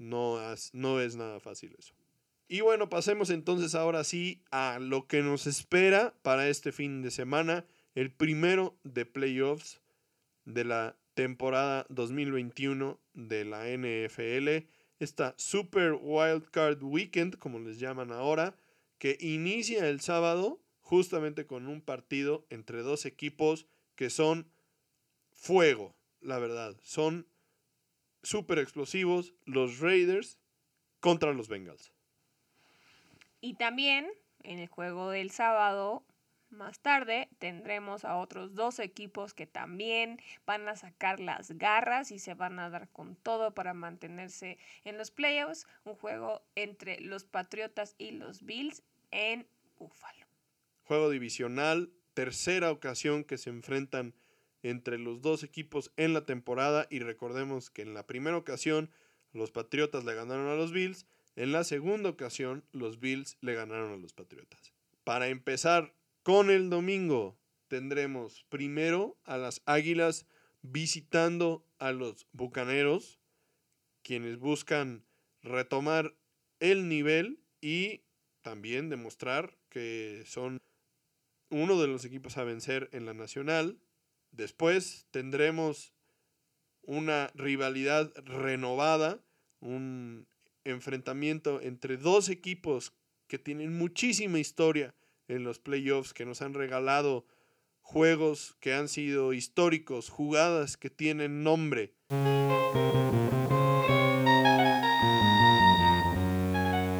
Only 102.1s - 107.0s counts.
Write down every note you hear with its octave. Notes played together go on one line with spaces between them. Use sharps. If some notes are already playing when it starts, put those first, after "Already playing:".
Already playing: C#3
G#4
C5
C3 A#4
C3
A#2
C3
C#3 C5
C5
C3 C#5
A#5
G#5
F#5
G#5
A#5
A#2
G#2
A#2
F#2
F2
F2
F#2
G#5
G#5
F#5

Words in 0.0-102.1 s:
No, no es nada fácil eso. Y bueno, pasemos entonces ahora sí a lo que nos espera para este fin de semana, el primero de playoffs de la temporada 2021 de la NFL, esta Super Wild Card Weekend, como les llaman ahora, que inicia el sábado justamente con un partido entre dos equipos que son fuego, la verdad. Son súper explosivos los Raiders contra los Bengals. Y también en el juego del sábado, más tarde, tendremos a otros dos equipos que también van a sacar las garras y se van a dar con todo para mantenerse en los playoffs. Un juego entre los Patriotas y los Bills en Buffalo. Juego divisional, tercera ocasión que se enfrentan entre los dos equipos en la temporada y recordemos que en la primera ocasión los Patriotas le ganaron a los Bills, en la segunda ocasión los Bills le ganaron a los Patriotas. Para empezar con el domingo tendremos primero a las Águilas visitando a los Bucaneros, quienes buscan retomar el nivel y también demostrar que son uno de los equipos a vencer en la nacional. Después tendremos una rivalidad renovada, un enfrentamiento entre dos equipos que tienen muchísima historia en los playoffs, que nos han regalado juegos que han sido históricos, jugadas que tienen nombre,